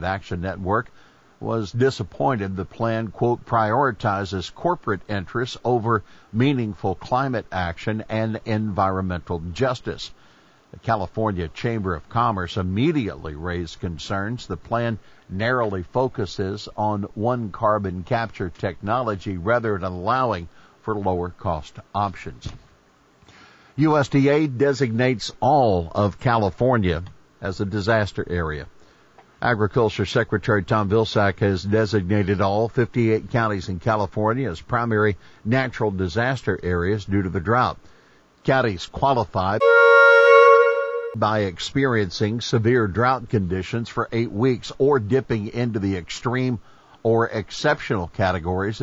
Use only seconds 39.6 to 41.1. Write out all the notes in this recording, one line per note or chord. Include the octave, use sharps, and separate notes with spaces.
A#4 C#5